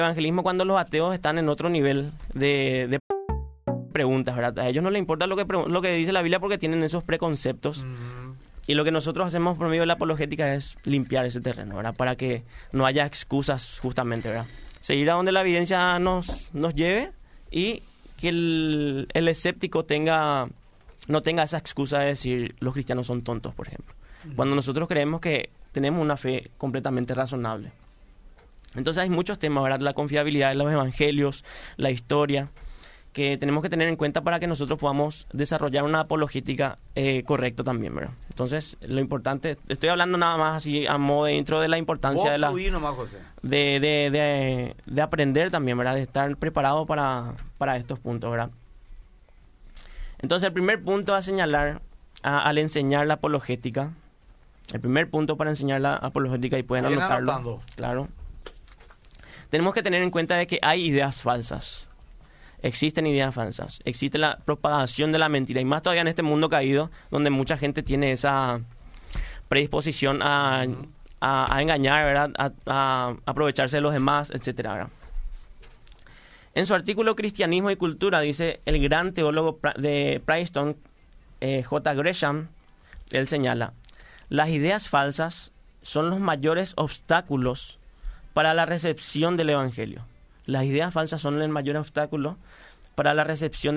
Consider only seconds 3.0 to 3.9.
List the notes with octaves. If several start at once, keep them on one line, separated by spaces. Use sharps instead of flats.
G4
C#2 A4
B2 F#3 C#4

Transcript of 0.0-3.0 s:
evangelismo cuando los ateos están en otro nivel de,